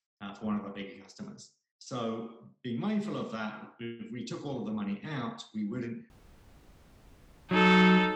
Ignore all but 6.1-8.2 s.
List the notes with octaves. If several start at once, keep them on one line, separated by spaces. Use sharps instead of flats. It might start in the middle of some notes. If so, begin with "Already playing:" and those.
F#3 D#4 A4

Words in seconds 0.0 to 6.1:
uh, for one of our bigger customers. So being mindful of that, if we took all of the money out, we wouldn't